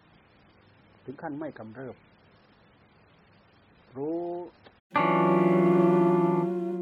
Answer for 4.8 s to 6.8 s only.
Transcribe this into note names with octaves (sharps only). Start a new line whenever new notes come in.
E3 F#3 C#4 D4 F4